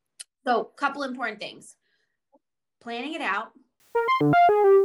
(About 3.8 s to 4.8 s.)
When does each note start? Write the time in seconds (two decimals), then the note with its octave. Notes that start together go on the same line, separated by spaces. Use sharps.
3.95 A#4
4.08 C6
4.21 D3
4.33 F5
4.49 G#4
4.64 G4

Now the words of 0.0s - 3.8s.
So, a couple important things. Planning it out,